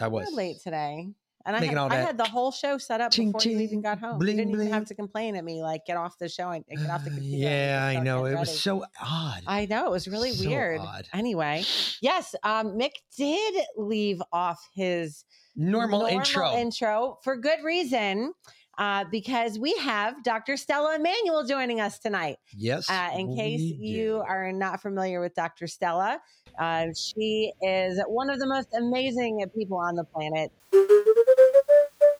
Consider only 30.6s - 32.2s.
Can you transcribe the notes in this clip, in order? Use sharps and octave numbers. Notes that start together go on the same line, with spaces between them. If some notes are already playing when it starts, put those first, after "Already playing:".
G4
G#4
A4
A#4
C5
C5
C#5
D5
D5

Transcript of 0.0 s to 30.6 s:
I You were was. late today. And I had, I had the whole show set up ching, before you even got home. bling, you didn't even have to complain at me, like, get off the show and get off the computer. yeah, I know. It was so odd. I know. It was really So weird. odd. Anyway, yes, um, Mick did leave off his normal, intro. intro for good reason. Uh, because we have Dr. Stella Immanuel joining us tonight. yes. Uh, in case we you are not familiar with Dr. Stella, uh, she is one of the most amazing people on the planet.